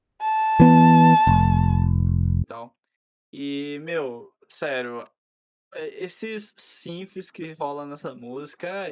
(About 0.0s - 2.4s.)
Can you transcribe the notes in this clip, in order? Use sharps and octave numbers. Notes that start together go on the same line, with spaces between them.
A5
E3 B3
F1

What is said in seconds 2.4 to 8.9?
tal. E, meu, sério, é, esses synths que rolam nessa música